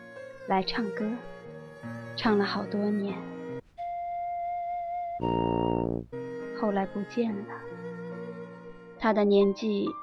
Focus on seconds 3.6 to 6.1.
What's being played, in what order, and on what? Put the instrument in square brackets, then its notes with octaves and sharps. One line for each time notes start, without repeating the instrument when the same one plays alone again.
[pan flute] F5
[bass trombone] A#1 [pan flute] A#5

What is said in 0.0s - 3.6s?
来唱歌，唱了好多年，